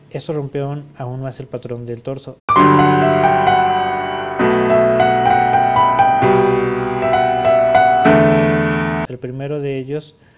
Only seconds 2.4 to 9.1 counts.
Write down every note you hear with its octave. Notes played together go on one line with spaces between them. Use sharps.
D6
G1 G2 D3 F#3 C6
F#5
E5
G5
F#5
B1 B2 A3
E5
F#5
G5
F#5
G5
B5
G5
C2 B2 G3
E5
F#5
E5
F#5
E2 D3 A3 E5